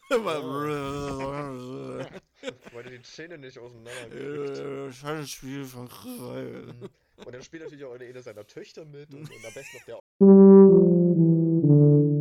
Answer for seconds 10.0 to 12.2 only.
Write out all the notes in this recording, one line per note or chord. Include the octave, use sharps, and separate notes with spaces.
G3
F3
E3
D3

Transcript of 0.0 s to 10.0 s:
Weil er die Zähne nicht auseinander. Äh, Scheiß Spiel von Krall. Und dann spielt natürlich auch eine seiner Töchter mit und, und am besten noch der